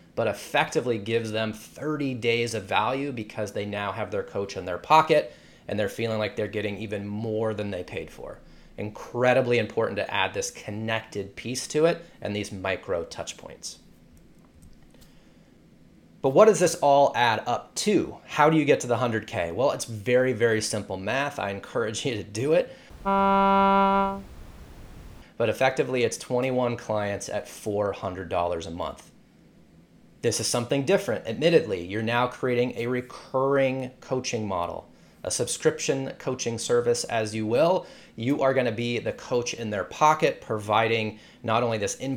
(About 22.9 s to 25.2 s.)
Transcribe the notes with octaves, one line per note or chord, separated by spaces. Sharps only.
G3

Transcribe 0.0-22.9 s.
but effectively gives them 30 days of value because they now have their coach in their pocket and they're feeling like they're getting even more than they paid for. Incredibly important to add this connected piece to it and these micro touch points. But what does this all add up to? How do you get to the 100K? Well, it's very, very simple math. I encourage you to do it,